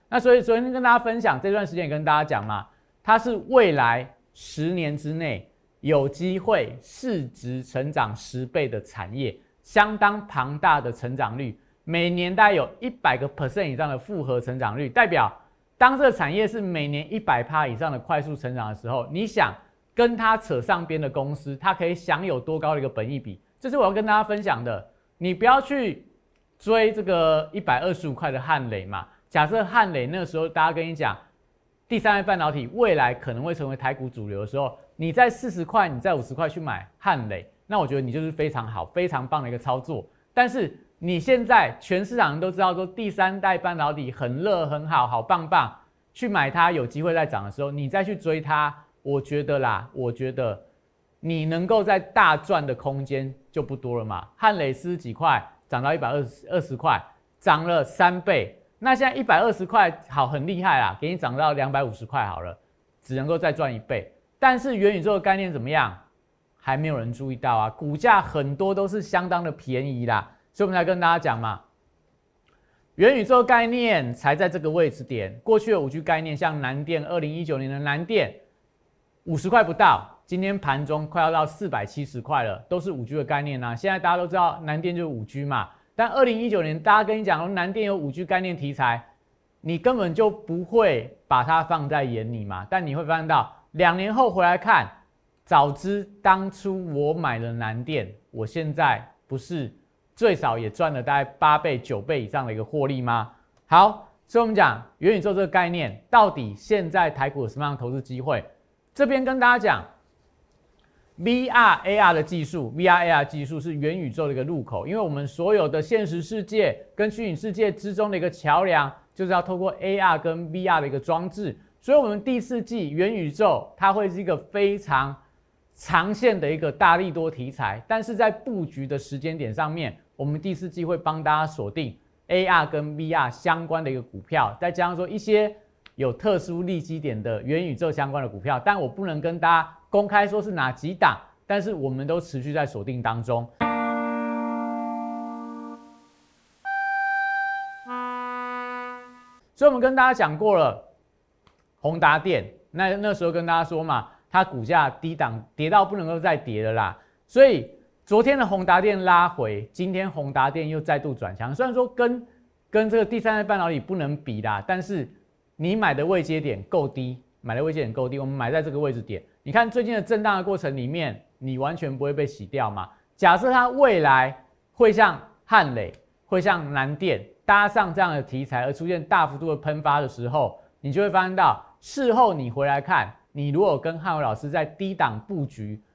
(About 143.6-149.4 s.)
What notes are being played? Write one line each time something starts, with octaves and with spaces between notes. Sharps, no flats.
A#3 D4
G5
B3